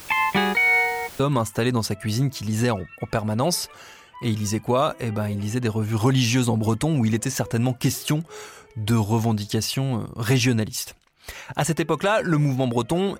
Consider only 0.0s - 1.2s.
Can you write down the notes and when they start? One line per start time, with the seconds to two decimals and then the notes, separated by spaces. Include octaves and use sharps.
0.10 A5 C6
0.35 G3 F#4 G#4
0.55 A#4 F#5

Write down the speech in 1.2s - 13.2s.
homme installé dans sa cuisine qui lisait en, en permanence. Et il lisait quoi? Eh ben, il lisait des revues religieuses en breton où il était certainement question de revendications euh, régionalistes. À cette époque-là, le mouvement breton,